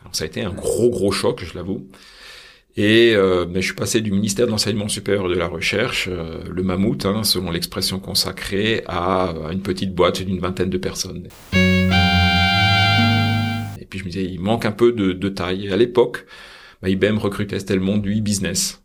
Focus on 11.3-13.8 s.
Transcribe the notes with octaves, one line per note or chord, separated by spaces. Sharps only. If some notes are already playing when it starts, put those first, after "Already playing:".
F#2 F#3 C#5
F2 F5 G5
G#1
A#3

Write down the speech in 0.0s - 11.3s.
Ça a été un gros gros choc, je l'avoue. Et euh, mais je suis passé du ministère de l'enseignement supérieur et de la recherche, euh, le mammouth, hein, selon l'expression consacrée, à, une petite boîte d'une vingtaine de personnes.